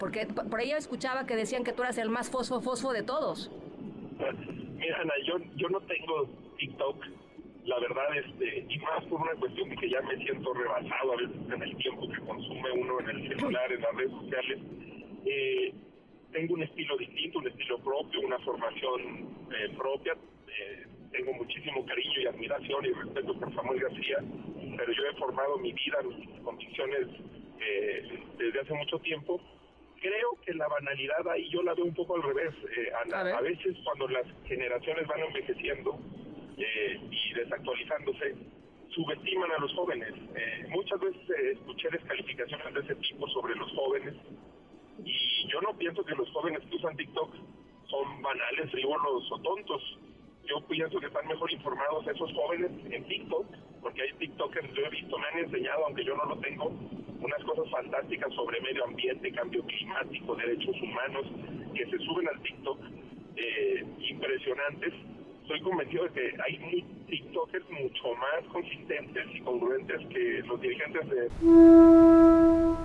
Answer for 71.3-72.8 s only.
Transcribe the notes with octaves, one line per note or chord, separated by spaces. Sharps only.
E4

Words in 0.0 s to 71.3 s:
Porque por ahí escuchaba que decían que tú eras el más fosfo-fosfo de todos. Mira, Ana, yo, yo no tengo TikTok, la verdad, este, y más por una cuestión de que ya me siento rebasado a veces en el tiempo que consume uno en el celular, en las redes sociales. Eh, tengo un estilo distinto, un estilo propio, una formación eh, propia. Eh, tengo muchísimo cariño y admiración y respeto por Samuel García, pero yo he formado mi vida, mis convicciones eh, desde hace mucho tiempo. Creo que la banalidad ahí yo la veo un poco al revés. Eh, a, veces cuando las generaciones van envejeciendo, eh, y desactualizándose, subestiman a los jóvenes. Eh, muchas veces eh, escuché descalificaciones de ese tipo sobre los jóvenes y yo no pienso que los jóvenes que usan TikTok son banales, frívolos o tontos. Yo pienso que están mejor informados esos jóvenes en TikTok, porque hay TikTokers, yo he visto, me han enseñado, aunque yo no lo tengo, unas cosas fantásticas sobre medio ambiente, cambio climático, derechos humanos, que se suben al TikTok, eh, impresionantes. Estoy convencido de que hay TikTokers mucho más consistentes y congruentes que los dirigentes, de,